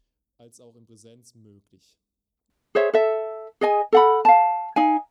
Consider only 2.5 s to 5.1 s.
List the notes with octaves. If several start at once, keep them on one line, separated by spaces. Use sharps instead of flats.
G#4 C5 C#5 E5
A4 E5
G#4 D#5 G#5
A4 F#5 B5
F5 A5
D#4 F5 G#5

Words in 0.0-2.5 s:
als auch in Präsenz möglich.